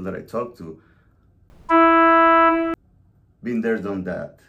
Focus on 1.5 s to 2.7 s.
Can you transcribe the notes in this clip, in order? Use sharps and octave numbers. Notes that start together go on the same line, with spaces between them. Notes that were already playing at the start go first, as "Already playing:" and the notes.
E4